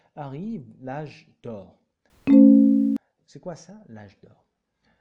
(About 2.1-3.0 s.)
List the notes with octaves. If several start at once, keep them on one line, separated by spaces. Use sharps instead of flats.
A3 C#4 C5